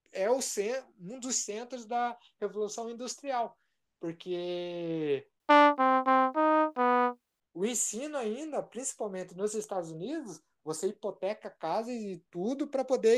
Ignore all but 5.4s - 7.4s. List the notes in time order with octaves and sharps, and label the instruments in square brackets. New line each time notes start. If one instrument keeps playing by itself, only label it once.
[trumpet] D4
C4
C4
D#4
B3